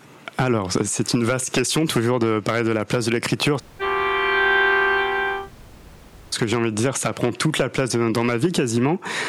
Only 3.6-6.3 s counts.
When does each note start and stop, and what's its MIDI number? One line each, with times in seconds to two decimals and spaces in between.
3.81 5.40 47
3.81 5.40 65
3.81 5.40 67